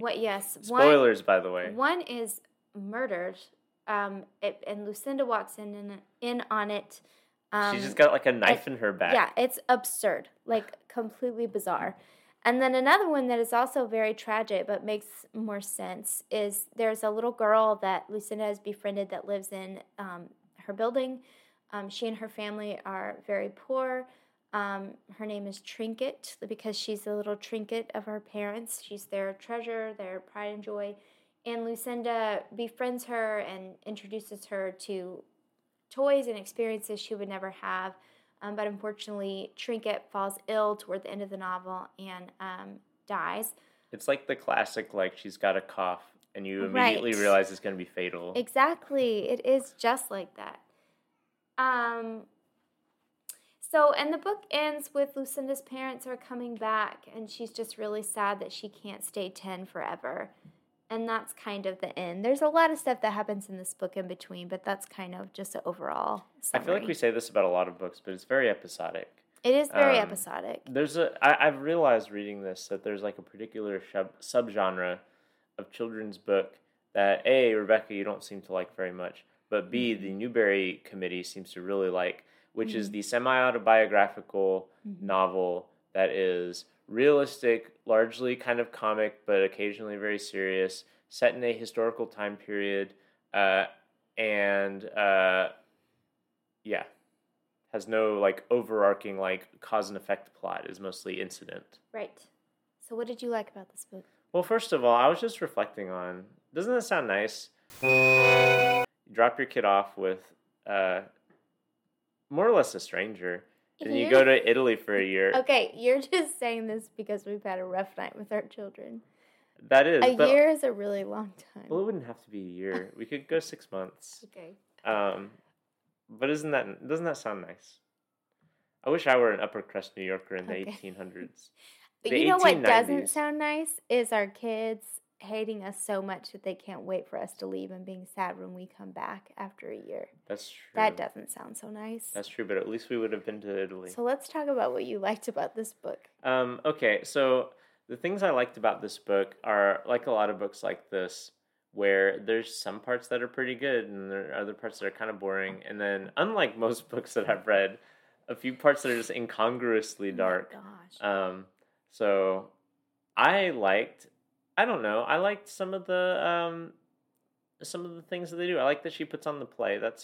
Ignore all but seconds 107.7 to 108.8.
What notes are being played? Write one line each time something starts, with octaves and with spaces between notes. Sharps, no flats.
C3 D#7
B4 F#5